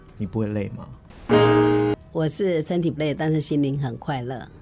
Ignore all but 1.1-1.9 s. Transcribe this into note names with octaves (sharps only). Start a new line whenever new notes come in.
A#2 G#3 D#4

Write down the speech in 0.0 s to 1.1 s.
你不会累吗？